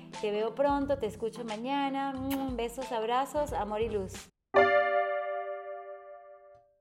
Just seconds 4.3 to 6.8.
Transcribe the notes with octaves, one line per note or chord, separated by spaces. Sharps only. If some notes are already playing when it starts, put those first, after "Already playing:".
G4 D5 F5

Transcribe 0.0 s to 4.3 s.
te veo pronto, te escucho mañana. Besos, abrazos, amor y luz.